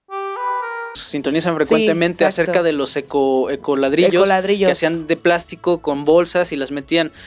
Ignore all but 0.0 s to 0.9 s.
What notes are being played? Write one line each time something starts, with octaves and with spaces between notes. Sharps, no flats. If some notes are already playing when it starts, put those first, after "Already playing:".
G4
B4
A#4